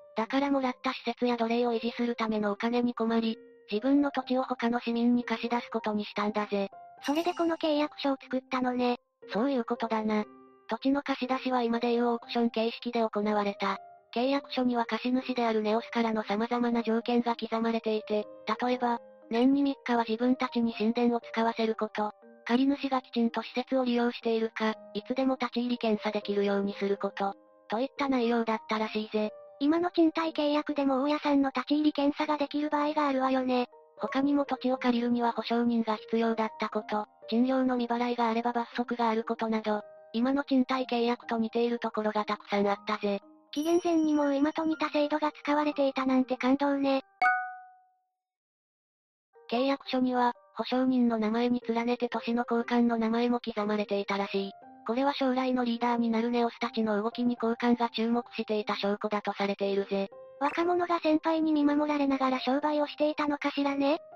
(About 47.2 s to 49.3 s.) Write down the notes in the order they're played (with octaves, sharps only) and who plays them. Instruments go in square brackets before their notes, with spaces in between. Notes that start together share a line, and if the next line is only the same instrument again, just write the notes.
[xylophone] F#5 D#6 F#6